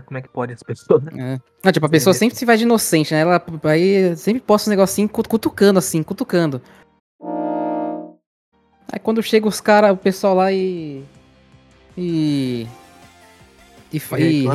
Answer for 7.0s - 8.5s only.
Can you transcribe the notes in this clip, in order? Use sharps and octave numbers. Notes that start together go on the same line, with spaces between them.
F3 A#3 D4 D#4